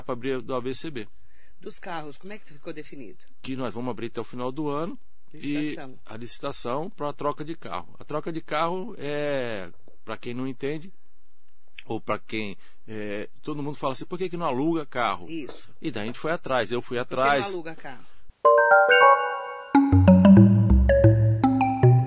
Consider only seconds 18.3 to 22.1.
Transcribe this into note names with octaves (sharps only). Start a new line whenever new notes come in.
A#4 D5 C6
A#5 G6
D5 G5 F6
B4 F#6 G6 C#7 F7
C#5 G#5 B5 C#6
C#4
F#2
F#3
G3
A2
C2
C#5
A2
C4
G5
B2